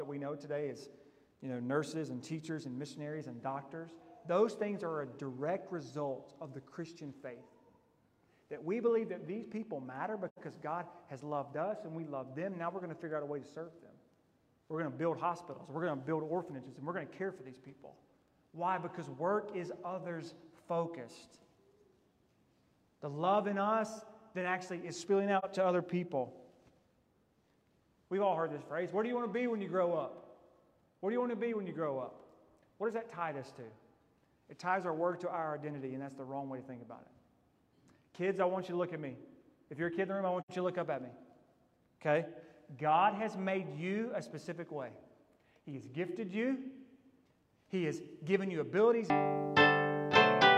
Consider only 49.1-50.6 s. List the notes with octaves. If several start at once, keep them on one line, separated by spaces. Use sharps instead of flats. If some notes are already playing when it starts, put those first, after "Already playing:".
Already playing: D3 G3 A3
D3 G3 A4 C5
B2 F#3 A3 A4 C5
G4 B4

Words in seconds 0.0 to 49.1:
that we know today is, you know, nurses and teachers and missionaries and doctors? Those things are a direct result of the Christian faith. That we believe that these people matter because God has loved us and we love them. Now we're going to figure out a way to serve them. We're going to build hospitals. We're going to build orphanages and we're going to care for these people. Why? Because work is others focused. The love in us that actually is spilling out to other people. We've all heard this phrase Where do you want to be when you grow up? What do you want to be when you grow up? What does that tie us to? It ties our work to our identity, and that's the wrong way to think about it. Kids, I want you to look at me. If you're a kid in the room, I want you to look up at me. Okay? God has made you a specific way. He has gifted you, He has given you abilities